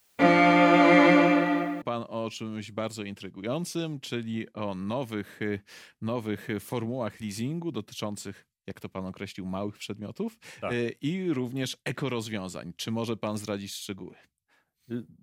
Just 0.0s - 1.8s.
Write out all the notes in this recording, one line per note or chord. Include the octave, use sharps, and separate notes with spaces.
F3 D4